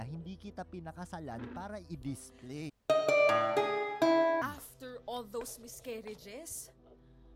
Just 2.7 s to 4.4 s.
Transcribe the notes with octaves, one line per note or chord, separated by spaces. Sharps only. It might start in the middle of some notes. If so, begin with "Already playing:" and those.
D#5
D5
A2
G#4
E4